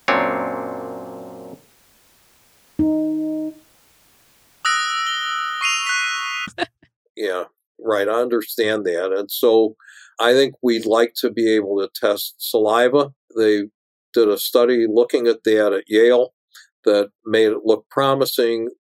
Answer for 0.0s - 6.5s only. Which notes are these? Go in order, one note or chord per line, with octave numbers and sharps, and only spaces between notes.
F#2 A#2 C4 D4 C#5
D#4
D#6 E6 F#6 A#6 D7
G7
C#6 C7 D#7 F7
F#6 B6